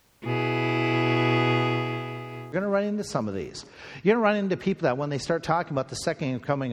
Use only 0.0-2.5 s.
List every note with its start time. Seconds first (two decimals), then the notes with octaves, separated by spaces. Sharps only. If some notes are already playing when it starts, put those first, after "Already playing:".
0.25 B2 E4 G#4